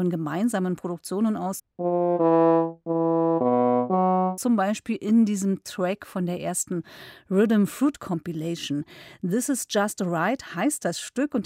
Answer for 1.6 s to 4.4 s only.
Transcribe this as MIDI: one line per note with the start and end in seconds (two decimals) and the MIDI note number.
1.79 2.15 53
2.19 2.67 52
2.87 3.35 52
3.40 3.83 47
3.90 4.29 54